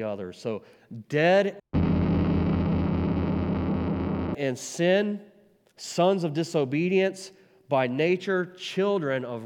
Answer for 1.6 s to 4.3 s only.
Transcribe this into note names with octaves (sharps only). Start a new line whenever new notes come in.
F1 E2 G2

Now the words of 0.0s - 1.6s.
others. So, dead